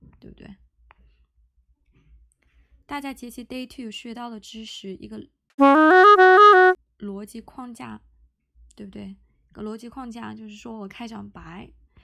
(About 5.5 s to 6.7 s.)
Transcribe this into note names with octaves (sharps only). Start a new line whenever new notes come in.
C#4
D#4
F#4
G#4
F#4
G#4
F#4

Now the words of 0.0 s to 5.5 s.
对不对？大家节气 Day Two 学到的知识，一个